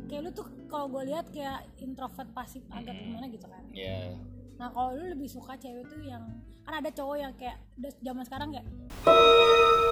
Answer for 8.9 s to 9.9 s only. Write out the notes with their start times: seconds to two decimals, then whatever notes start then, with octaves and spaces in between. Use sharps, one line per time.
9.07 A#4 E5 D#6